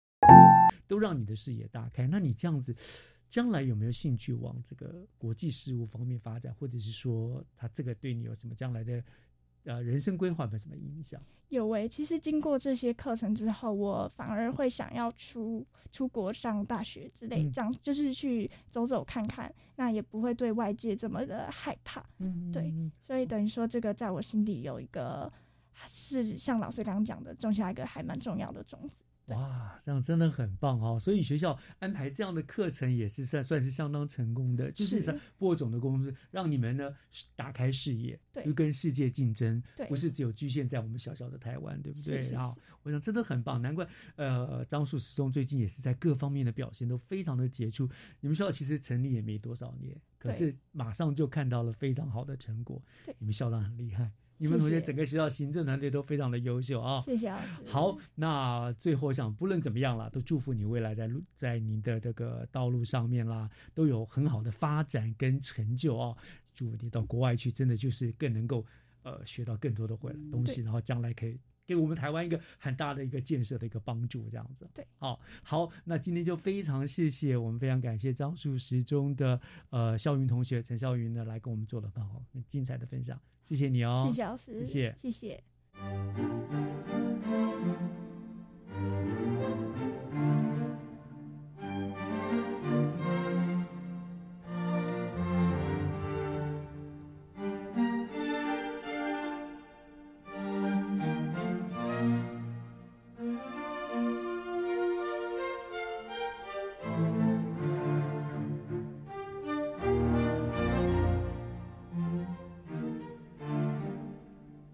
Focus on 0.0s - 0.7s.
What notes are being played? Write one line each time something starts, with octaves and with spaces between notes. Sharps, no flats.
G#5
C3 F3 A3 G5 A5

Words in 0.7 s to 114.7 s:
都让你的视野大开。那你这样子。将来有没有兴趣往这个国际事务方面发展，或者是说他这个对你有什么将来的呃人生规划有什么影响？有诶，其实经过这些课程之后，我反而会想要出出国上大学之类，这样就是去走走看看，那也不会对外界这么的害怕。嗯，对，所以等于说这个在我心底有一个是像老师刚刚讲的，种下一个还蛮重要的种子。哇，这样真的很棒哦！所以学校安排这样的课程也是算算是相当成功的，就是播种的公司让你们呢打开视野，对，跟世界竞争，对，不是只有局限在我们小小的台湾，对不对？然后我想真的很棒，难怪呃张树始终最近也是在各方面的表现都非常的杰出。你们学校其实成立也没多少年，可是马上就看到了非常好的成果，对，你们校长很厉害。你们同学整个学校行政团队都非常的优秀啊！谢谢老师。好，那最后想不论怎么样了，都祝福你未来在路在你的这个道路上面啦，都有很好的发展跟成就啊！祝福你到国外去，真的就是更能够呃学到更多的会东西，然后将来可以。给我们台湾一个很大的一个建设的一个帮助，这样子。对，好，好，那今天就非常谢谢我们非常感谢樟树时中的呃肖云同学陈肖云呢来跟我们做了很好很精彩的分享，谢谢你哦，谢谢老师，谢谢，谢谢。